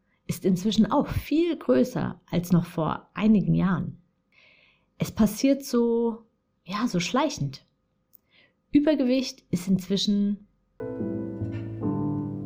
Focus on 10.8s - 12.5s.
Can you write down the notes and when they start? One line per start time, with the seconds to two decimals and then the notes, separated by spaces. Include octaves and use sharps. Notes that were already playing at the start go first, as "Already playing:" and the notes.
Already playing: B1 A2 C4 A4 B4
11.00 A2 G3 C4
11.40 A1
11.81 G2 D3 G3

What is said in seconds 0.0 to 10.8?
ist inzwischen auch viel größer als noch vor einigen Jahren es passiert so, ja, so schleichend. Übergewicht ist inzwischen